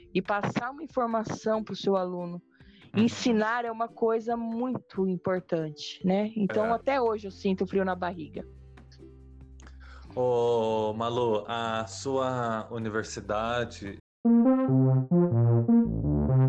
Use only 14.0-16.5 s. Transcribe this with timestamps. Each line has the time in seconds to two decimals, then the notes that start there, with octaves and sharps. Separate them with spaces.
14.25 A#3
14.45 C4
14.68 C3
15.11 F3
15.31 A#2
15.68 A#3
15.85 A1
16.03 D2
16.29 C3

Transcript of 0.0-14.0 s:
e passar uma informação para o seu aluno. Ensinar é uma coisa muito importante, né? Então, é. até hoje eu sinto frio na barriga. Ô, Malu, a sua universidade,